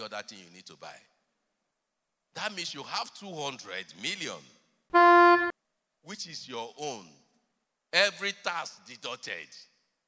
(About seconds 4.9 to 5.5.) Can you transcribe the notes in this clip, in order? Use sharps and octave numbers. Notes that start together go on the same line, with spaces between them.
F4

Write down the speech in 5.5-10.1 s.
which is your own. Every task deducted.